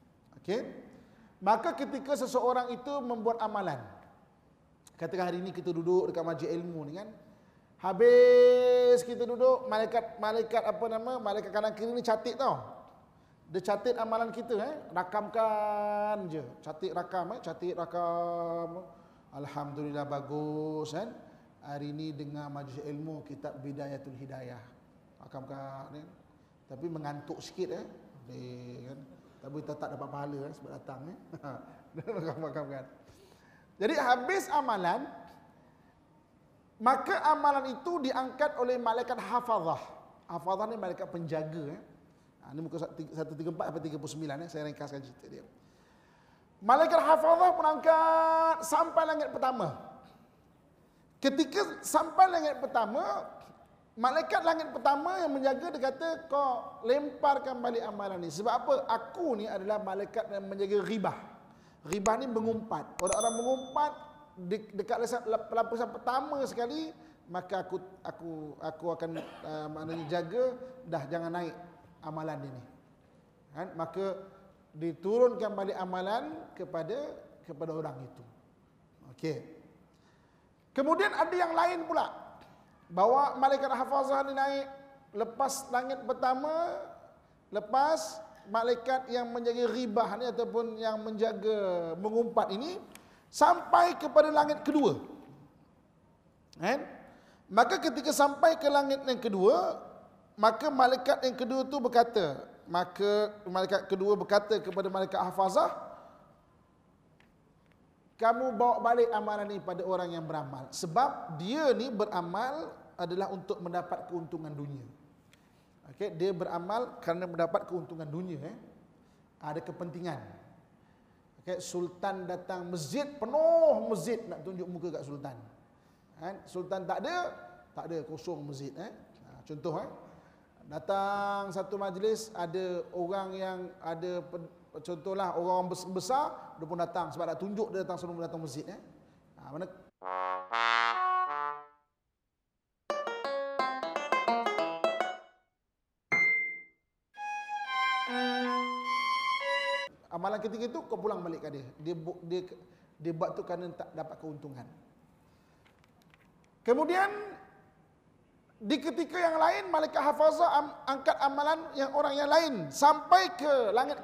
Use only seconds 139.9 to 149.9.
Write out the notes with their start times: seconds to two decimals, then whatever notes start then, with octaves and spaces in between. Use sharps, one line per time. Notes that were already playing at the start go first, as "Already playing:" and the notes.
140.03 F#2
140.52 A#2
140.94 F#4
141.27 D3
142.90 D5
143.07 A#4
143.24 C#4
143.59 C4
143.83 E3
143.96 D4
144.12 C5
144.28 A#3
144.46 G#4
144.58 E3
144.84 E5
145.00 F#5
146.12 C7
147.17 G#5
147.67 G5 C6
148.10 B3 G5
148.47 C6
148.84 C6 C#6
149.43 C#5 B5